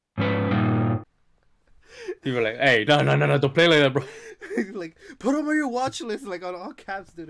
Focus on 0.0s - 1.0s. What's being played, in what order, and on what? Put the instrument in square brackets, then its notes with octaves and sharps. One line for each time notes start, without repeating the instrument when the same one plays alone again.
[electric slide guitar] G#2 F3 C#4 B4
G2 A#2 G3 A#3 D#4 F4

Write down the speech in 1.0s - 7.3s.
People like, hey, no, no, no, no, don't play like that, bro. like put them on your watch list, like on all caps, dude.